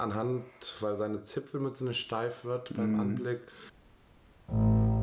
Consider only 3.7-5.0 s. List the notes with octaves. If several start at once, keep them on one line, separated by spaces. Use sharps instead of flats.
A1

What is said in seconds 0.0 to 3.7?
anhand, weil seine Zipfelmütze nicht steif wird beim Anblick,